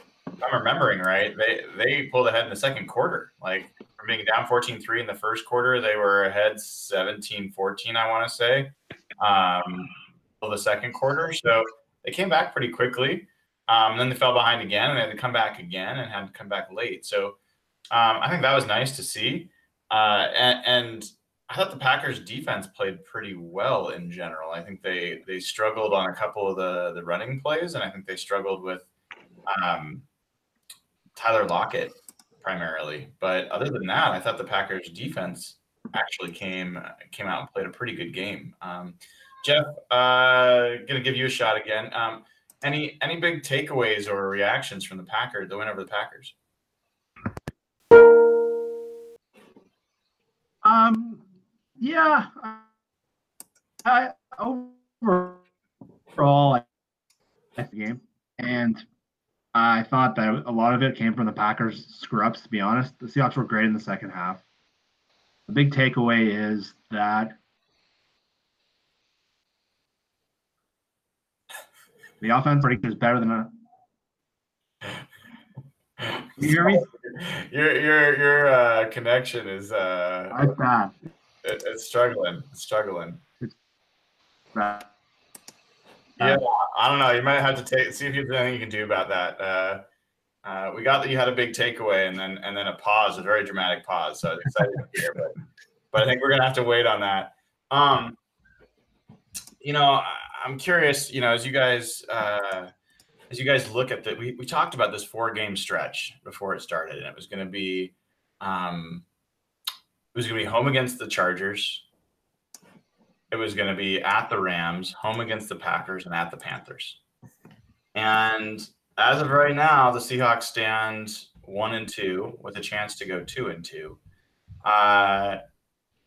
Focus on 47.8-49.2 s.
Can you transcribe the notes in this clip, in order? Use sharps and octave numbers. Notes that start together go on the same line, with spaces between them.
A#4